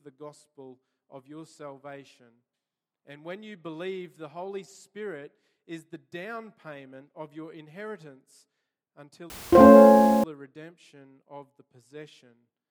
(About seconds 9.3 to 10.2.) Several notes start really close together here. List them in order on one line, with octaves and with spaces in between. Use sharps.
F4 C5 A3 C#4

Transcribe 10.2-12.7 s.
the redemption of the possession